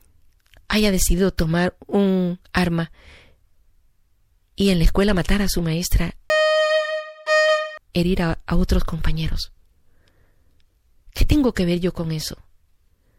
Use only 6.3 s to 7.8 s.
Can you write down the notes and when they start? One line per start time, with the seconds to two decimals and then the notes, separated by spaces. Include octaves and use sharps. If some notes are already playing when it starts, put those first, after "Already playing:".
Already playing: D#5
7.27 D#5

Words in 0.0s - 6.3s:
haya decidido tomar un arma y en la escuela matar a su maestra,